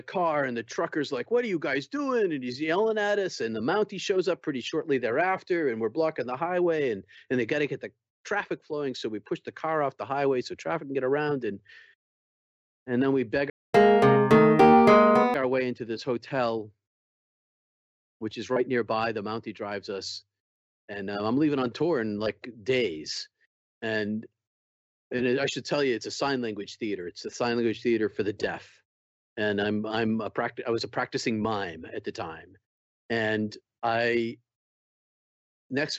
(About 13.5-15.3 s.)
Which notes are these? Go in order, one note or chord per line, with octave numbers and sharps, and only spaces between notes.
G#3 A#3
C3 G#3
D#3 A3
A#3 G4
G#3
B3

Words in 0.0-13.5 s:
car, and the trucker's like, What are you guys doing? And he's yelling at us. And the Mountie shows up pretty shortly thereafter, and we're blocking the highway, and, and they got to get the traffic flowing. So we push the car off the highway so traffic can get around. And, and then we beg